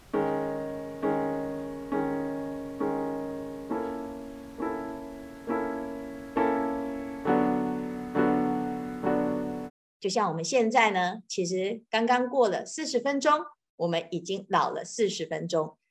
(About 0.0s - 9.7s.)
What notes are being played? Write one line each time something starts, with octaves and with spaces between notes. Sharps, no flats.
D#3 G#3 C#4
D#3 G#3 C#4
D#3 G#3 C#4
D#3 G#3 C#4
A#3 C#4 E4 A4
A#3 C#4 E4 A4
A#3 C#4 E4 A4
A#3 C#4 E4 A4
D3 F#3 B3 D4 F#4
D3 F#3 B3 D4 F#4
D3 F#3 B3 D4 F#4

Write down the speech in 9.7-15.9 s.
就像我们现在呢，其实刚刚过了四十分钟，我们已经老了四十分钟。